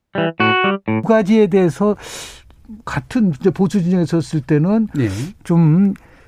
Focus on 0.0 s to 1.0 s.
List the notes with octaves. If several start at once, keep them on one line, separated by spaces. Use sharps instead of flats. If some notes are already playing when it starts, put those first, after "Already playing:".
E3 G3
A2 F#4
G3
A2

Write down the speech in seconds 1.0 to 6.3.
가지에 대해서 같은 보수 진영에 섰을 때는 예. 좀,